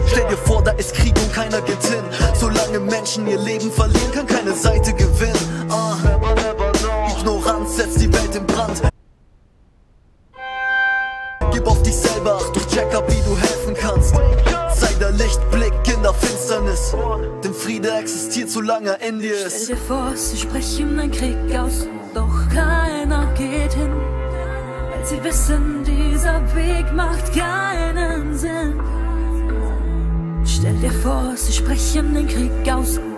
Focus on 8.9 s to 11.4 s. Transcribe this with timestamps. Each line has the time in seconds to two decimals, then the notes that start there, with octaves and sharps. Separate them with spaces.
10.36 C5 G5